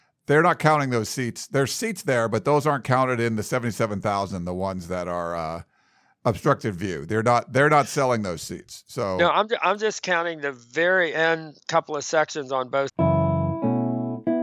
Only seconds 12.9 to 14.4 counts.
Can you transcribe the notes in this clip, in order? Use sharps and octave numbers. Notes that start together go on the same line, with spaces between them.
F#2 C#3 E3 E4
B2 A3 C#4
B3 E4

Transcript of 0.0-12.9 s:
they're not counting those seats. There's seats there, but those aren't counted in the seventy-seven thousand. The ones that are uh, obstructed view. They're not. They're not selling those seats. So No, I'm, ju- I'm just counting the very end couple of sections on both